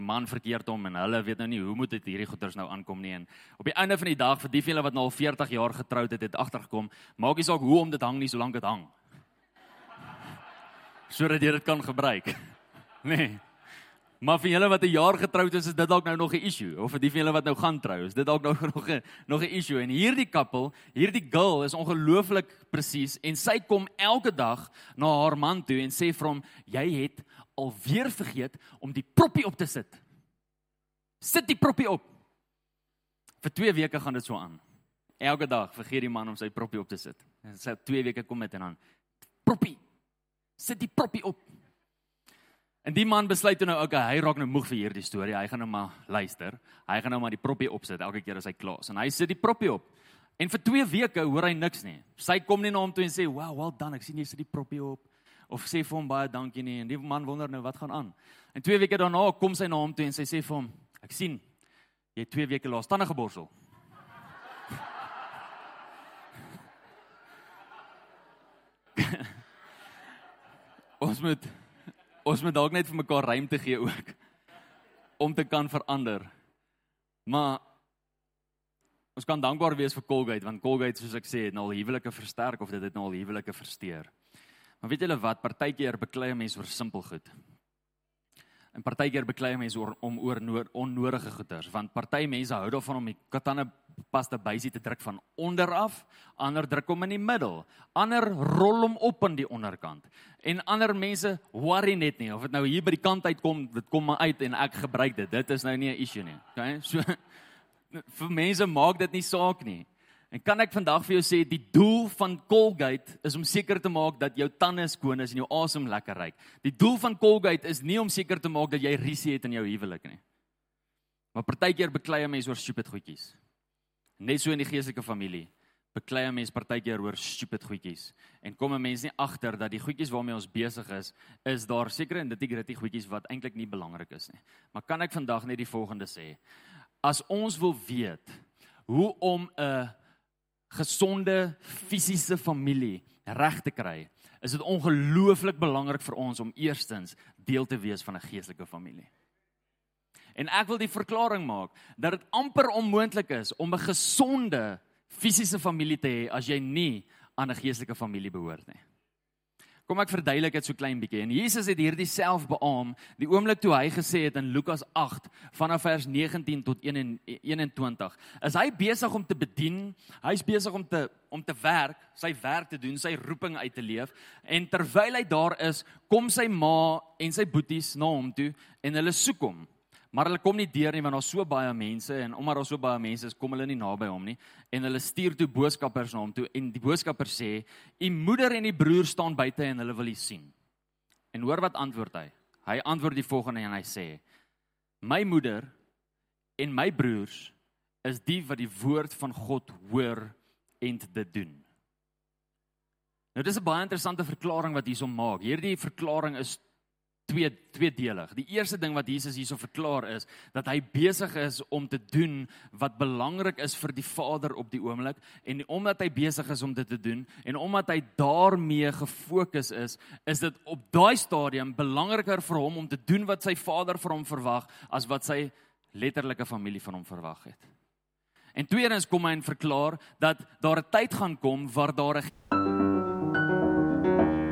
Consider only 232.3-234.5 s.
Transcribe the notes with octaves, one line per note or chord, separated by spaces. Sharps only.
G2 E6
G3
G2
F#3
F#3
D#3
D#3 F#6
F#3
D#2
D#3
F#2
F#3
D#2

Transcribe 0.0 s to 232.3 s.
man verkeerd om en hulle weet nou nie hoe moet dit hierdie goeters nou aankom nie en op die einde van die dag vir die vele wat nou al 40 jaar getroud het het agtergekom maak nie saak hoe om dit hang nie solank dit hang. Sodat jy dit kan gebruik. Nee Maar vir julle wat 'n jaar getroud is, is dit dalk nou nog 'n issue of vir die van julle wat nou gaan trou, is dit dalk nou nog 'n nog 'n issue. En hierdie koppel, hierdie girl is ongelooflik presies en sy kom elke dag na haar man toe en sê vir hom, "Jy het alweer vergeet om die proppie op te sit." Sit die proppie op. Vir 2 weke gaan dit so aan. Elke dag vergeet die man om sy proppie op te sit. En sy 2 weke kom met en dan proppie. Sit die proppie op. En die man besluit nou, okay, hy raak nou moeg vir hierdie storie. Hy gaan nou maar luister. Hy gaan nou maar die proppie opsit elke keer as hy klaar is. En hy sit die proppie op. En vir 2 weke hoor hy niks nie. Sy kom nie na hom toe en sê, "Wow, well done. Ek sien jy sit die proppie op." Of sê vir hom baie dankie nie. En die man wonder nou wat gaan aan. En 2 weke daarna kom sy na hom toe en sy sê vir hom, "Ek sien jy het 2 weke laas tande geborsel." Ons moet ons moet dalk net vir mekaar ruimte gee ook om te kan verander. Maar ons kan dankbaar wees vir Colgate want Colgate soos ek sê het nou al huwelike versterk of dit het nou al huwelike versteur. Maar weet julle wat, partykeer beklei mense oor simpel goed. En partykeer beklei mense oor om oor onnodige goeders, want party mense hou daarvan om die katane pasta bysie te druk van onder af, ander druk hom in die middel, ander rol hom op aan die onderkant. En ander mense worry net nie of dit nou hier by die kant uitkom, dit kom maar uit en ek gebruik dit. Dit is nou nie 'n issue nie. Okay? So vir mense maak dit nie saak nie. En kan ek vandag vir jou sê die doel van Colgate is om seker te maak dat jou tande skoon is en jou asem lekker ruik. Die doel van Colgate is nie om seker te maak dat jy risie het in jou huwelik nie. Maar partykeer beklei 'n mens oor stupid goedjies. Net so in die geestelike familie beklei 'n mens partykeer oor stupid goedjies en kom 'n mens nie agter dat die goedjies waarmee ons besig is, is daar sekere en dit is gritty goedjies wat eintlik nie belangrik is nie. Maar kan ek vandag net die volgende sê? As ons wil weet hoe om 'n gesonde fisiese familie reg te kry, is dit ongelooflik belangrik vir ons om eerstens deel te wees van 'n geestelike familie. En ek wil die verklaring maak dat dit amper onmoontlik is om 'n gesonde fisiese familie te hê as jy nie aan 'n geestelike familie behoort nie. Kom ek verduidelik dit so klein bietjie. En Jesus het hierdie self beamoem die oomblik toe hy gesê het in Lukas 8 vanaf vers 19 tot 21. Is hy besig om te bedien? Hy's besig om te om te werk, sy werk te doen, sy roeping uit te leef. En terwyl hy daar is, kom sy ma en sy boeties na hom toe en hulle soek hom. Maar hulle kom nie deur nie want daar's so baie mense en omdat daar so baie mense is, kom hulle nie naby hom nie. En hulle stuur toe boodskappers na hom toe en die boodskapper sê: "U moeder en die broer staan buite en hulle wil u sien." En hoor wat antwoord hy? Hy antwoord die volgende en hy sê: "My moeder en my broers is die wat die woord van God hoor en dit doen." Nou dis 'n baie interessante verklaring wat hierso maak. Hierdie verklaring is twee tweedelig. Die eerste ding wat Jesus hierso verklaar is dat hy besig is om te doen wat belangrik is vir die Vader op die oomblik en omdat hy besig is om dit te doen en omdat hy daarmee gefokus is, is dit op daai stadium belangriker vir hom om te doen wat sy Vader vir hom verwag as wat sy letterlike familie van hom verwag het. En tweedens kom hy en verklaar dat daar 'n tyd gaan kom waar daar 'n